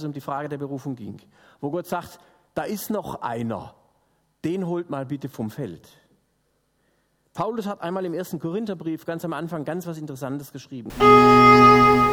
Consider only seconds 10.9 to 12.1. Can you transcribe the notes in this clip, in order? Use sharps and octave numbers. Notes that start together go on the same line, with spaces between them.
B2 G#4